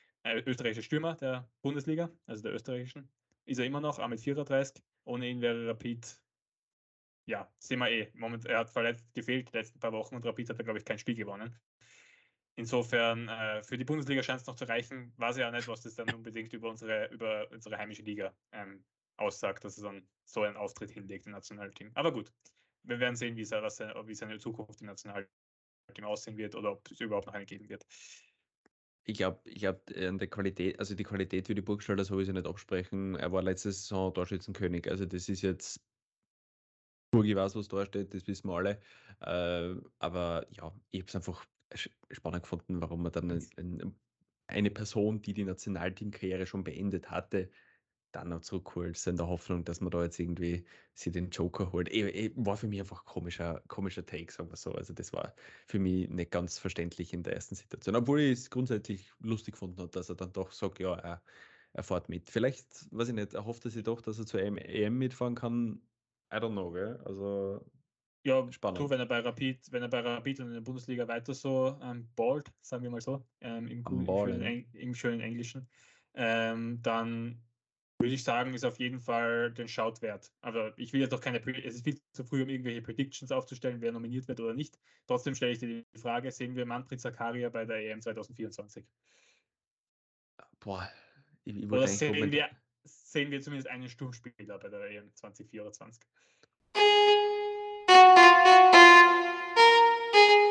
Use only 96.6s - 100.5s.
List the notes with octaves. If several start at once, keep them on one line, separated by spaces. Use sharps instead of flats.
G#4
F#4
F4
F#4
F4
A#4
G#4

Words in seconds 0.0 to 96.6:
äh, österreichische Stürmer der Bundesliga, also der österreichischen. Ist er immer noch, auch mit 34. Ohne ihn wäre Rapid ja, sehen wir eh. Moment, er hat verletzt gefehlt die letzten paar Wochen und Rapid hat er, glaube ich, kein Spiel gewonnen. Insofern, äh, für die Bundesliga scheint es noch zu reichen. Weiß ja nicht, was das dann unbedingt über unsere, über unsere heimische Liga ähm, aussagt, dass er dann so einen Auftritt hinlegt im Nationalteam. Aber gut, wir werden sehen, wie, was, wie seine Zukunft im Nationalteam aussehen wird oder ob es überhaupt noch eine geben wird. Ich glaube, ich glaube, die Qualität, also die Qualität für die Burgstaller sowieso nicht absprechen. Er war letzte Saison Torschützenkönig. Also das ist jetzt Burgi weiß, was da steht, das wissen wir alle. Äh, aber ja, ich habe es einfach spannend gefunden, warum man dann ein, eine Person, die die Nationalteamkarriere schon beendet hatte, dann noch zurückholt, so in der Hoffnung, dass man da jetzt irgendwie sie den Joker holt. E, war für mich einfach komischer, komischer Take, sagen wir so. Also das war für mich nicht ganz verständlich in der ersten Situation. Obwohl ich es grundsätzlich lustig gefunden habe, dass er dann doch sagt, ja, er, er fährt mit. Vielleicht, weiß ich nicht, er hofft er sich doch, dass er zur EM mitfahren kann. I don't know, gell? Also ja, spannend. Du, wenn er bei Rapid, wenn er bei Rapid und in der Bundesliga weiter so ähm, ballt, sagen wir mal so, ähm, im, im, schönen, im, schönen, Englischen, ähm, dann würde ich sagen, ist auf jeden Fall den Shout wert. Aber ich will jetzt doch keine, es ist viel zu früh, um irgendwelche Predictions aufzustellen, wer nominiert wird oder nicht. Trotzdem stelle ich dir die Frage, sehen wir Manfred Zakaria bei der EM 2024? Boah, ich, ich oder sehen wir, sehen wir zumindest einen Sturmspieler bei der EM 2024?